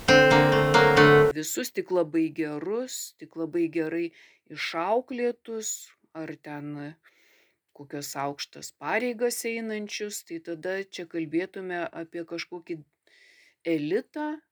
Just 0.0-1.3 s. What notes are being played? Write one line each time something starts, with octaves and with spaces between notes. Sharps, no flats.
D3 C4
D3 A#3
A3
F#3 A#3
D3 A3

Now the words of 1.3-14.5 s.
visus, tik labai gerus, tik labai gerai išauklėtus, ar ten kokias aukštas pareigas einančius, tai tada čia kalbėtume apie kažkokį elitą,